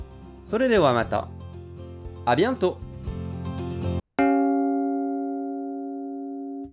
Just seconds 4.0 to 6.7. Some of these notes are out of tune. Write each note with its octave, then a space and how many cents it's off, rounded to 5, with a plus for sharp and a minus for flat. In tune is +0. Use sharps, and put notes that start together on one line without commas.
C#4 +0 G4 -5 F5 +10